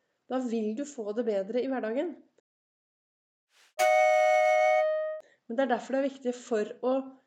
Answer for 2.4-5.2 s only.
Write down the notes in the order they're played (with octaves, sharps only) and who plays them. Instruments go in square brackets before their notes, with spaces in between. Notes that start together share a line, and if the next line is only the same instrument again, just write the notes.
[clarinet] D#5 [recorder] F#5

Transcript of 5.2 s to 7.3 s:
Men det er derfor det er viktig for å